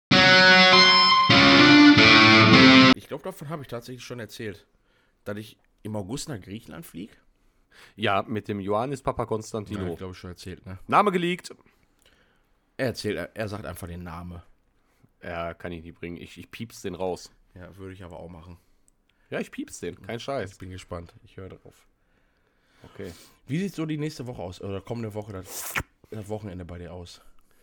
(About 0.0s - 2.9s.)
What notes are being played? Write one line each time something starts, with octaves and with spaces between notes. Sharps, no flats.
F#3
C6
C#4 F4
D4
A2
C4 G4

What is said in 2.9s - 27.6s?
Ich glaube, davon habe ich tatsächlich schon erzählt. Dass ich im August nach Griechenland fliege? ja, mit dem Johannes Papa Ja, Konstantino. ich glaube, ich schon erzählt, ne? Name geleakt. Er erzählt, er, er sagt einfach den Namen. Ja, kann ich nicht bringen. Ich, ich pieps den raus. Ja, würde ich aber auch machen. Ja, ich pieps den. Kein Scheiß. Ich bin gespannt. Ich höre drauf. Okay. Wie sieht so die nächste Woche aus? Oder kommende Woche, das Wochenende bei dir aus?